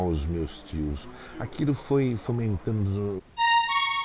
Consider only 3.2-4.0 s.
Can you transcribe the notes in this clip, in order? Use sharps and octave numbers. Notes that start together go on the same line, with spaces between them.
A#5
C#6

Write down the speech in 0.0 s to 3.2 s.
aos meus tios. Aquilo foi fomentando